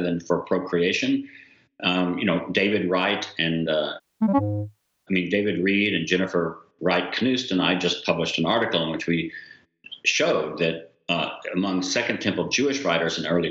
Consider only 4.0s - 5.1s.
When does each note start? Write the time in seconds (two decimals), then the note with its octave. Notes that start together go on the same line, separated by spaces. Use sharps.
4.22 A3
4.28 G3
4.34 C#4
4.40 G#2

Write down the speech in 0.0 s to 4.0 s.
than for procreation. Um, you know, David Wright and uh,